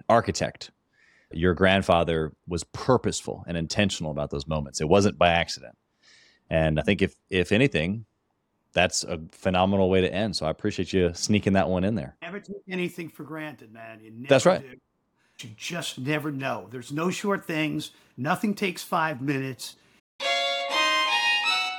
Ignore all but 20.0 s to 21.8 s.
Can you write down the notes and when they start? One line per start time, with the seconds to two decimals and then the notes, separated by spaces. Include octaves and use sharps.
20.20 C#5 F5
20.69 D#4 C6
21.07 G#5 A#5
21.45 F#5 E6